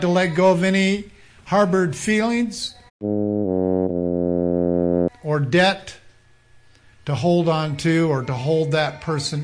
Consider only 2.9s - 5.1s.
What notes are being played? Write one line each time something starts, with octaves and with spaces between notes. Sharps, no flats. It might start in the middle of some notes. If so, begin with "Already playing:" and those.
G#2
F#2
F2